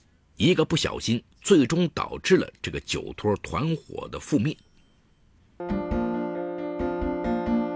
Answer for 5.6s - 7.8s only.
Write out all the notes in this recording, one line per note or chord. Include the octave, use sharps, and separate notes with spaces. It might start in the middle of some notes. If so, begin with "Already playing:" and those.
Already playing: F3
G3 D4
F3 A#3
D4
F3
D4
F3 C4
C4 D4
F3 A#3
A#3 D4